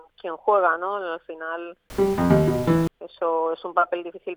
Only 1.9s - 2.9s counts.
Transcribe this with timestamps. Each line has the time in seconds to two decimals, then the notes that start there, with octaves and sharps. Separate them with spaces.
1.98 G3
2.18 F2
2.30 D#2
2.47 B2
2.67 E3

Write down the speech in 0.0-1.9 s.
quién juega, ¿no? Al final